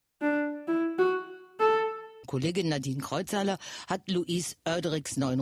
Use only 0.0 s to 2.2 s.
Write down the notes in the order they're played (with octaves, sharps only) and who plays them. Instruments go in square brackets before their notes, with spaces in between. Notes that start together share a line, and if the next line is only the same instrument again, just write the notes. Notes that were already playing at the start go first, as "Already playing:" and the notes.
[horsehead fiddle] D4
E4
F#4
A4